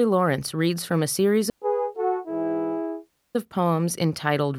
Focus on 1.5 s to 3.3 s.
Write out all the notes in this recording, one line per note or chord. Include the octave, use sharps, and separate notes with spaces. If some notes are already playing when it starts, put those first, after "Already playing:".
G#4 B4
F#4 A4
G#2 E3 E4 G#4